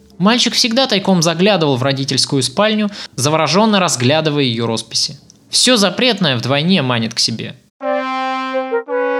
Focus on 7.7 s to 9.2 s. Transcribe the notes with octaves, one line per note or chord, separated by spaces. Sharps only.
C4 D5
C5
A#4
C#4 B4